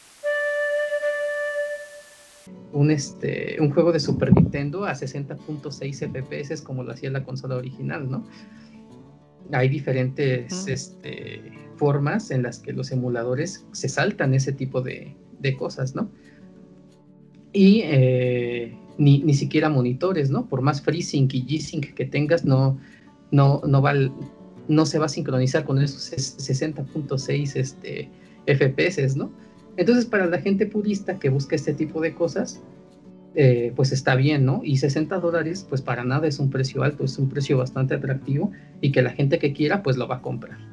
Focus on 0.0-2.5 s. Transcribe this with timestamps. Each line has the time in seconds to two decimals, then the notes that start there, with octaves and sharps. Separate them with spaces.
0.23 D5
1.01 D5